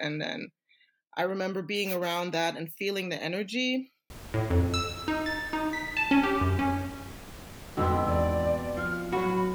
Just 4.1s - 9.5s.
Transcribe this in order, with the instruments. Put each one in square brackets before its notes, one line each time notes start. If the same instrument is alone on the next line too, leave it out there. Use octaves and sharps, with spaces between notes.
[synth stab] A2
F2
E6
D#4
A6
D#4
B6
A5
C#4
G4
F#2
C#4
[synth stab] F2 D3 [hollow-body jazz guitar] G#2 [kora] B2 B3 C4 [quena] E6
[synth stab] E2 [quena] D5
[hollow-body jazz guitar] F3 [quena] F6
[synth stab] A2 F#3 [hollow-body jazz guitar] F#4 [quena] B5